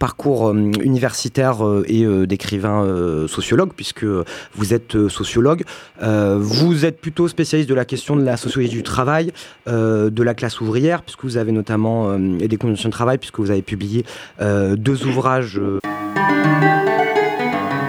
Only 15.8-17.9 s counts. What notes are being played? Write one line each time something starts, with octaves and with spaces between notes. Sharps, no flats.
G#2
G3
D4
D#3
G4
A3
F#5
G#4
B3
G2
C#3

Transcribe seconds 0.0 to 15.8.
parcours universitaire et d'écrivain sociologue puisque vous êtes sociologue. Vous êtes plutôt spécialiste de la question de la sociologie du travail, de la classe ouvrière puisque vous avez notamment et des conditions de travail puisque vous avez publié deux ouvrages